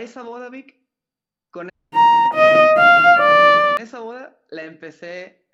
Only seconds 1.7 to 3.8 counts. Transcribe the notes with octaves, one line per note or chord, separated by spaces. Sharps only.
A#5
D#5
F5
D5